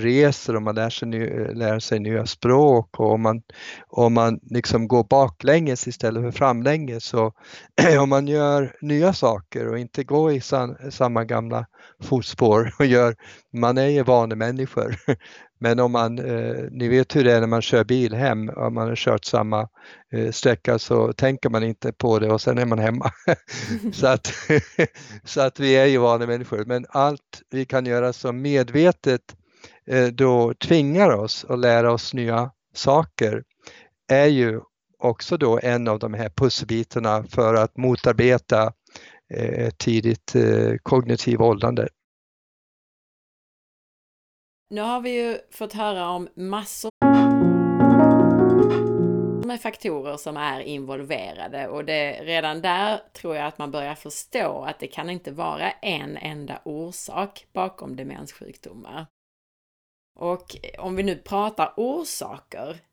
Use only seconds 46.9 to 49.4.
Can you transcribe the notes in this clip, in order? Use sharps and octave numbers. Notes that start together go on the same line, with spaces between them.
A#2 C#4
F3
A#2 C#4
C#4
D#4
F3 F4
F#4
A#2 G#4
F3